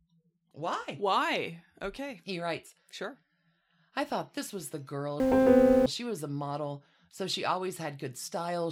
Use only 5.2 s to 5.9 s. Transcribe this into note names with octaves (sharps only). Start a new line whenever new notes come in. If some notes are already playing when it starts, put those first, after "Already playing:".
Already playing: C4
C4
B3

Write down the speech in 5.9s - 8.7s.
She was a model, so she always had good style.